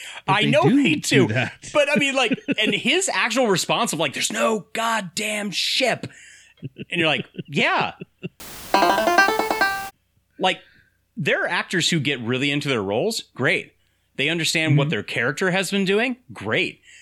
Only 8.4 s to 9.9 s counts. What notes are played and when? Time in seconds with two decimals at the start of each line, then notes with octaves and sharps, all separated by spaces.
8.74 G3
8.82 F3
8.89 G3
8.98 A3
9.07 F4
9.18 G4
9.28 A4
9.39 A4
9.50 A4
9.61 G4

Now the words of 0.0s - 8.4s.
I know they do. that. But I mean, like, and his actual response of like, "There's no goddamn ship," and you're like, "Yeah."